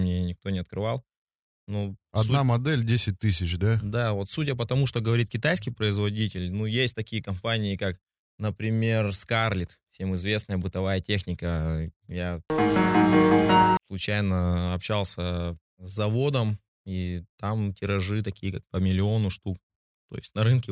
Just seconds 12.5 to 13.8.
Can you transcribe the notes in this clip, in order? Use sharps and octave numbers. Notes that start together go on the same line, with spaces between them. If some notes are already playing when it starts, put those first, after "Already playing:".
Already playing: D#3
G#2
F#3
G#2
D#3
G#2
F#3 A#5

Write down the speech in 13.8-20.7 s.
случайно общался заводом, и там тиражи такие, как по миллиону штук. То есть на рынке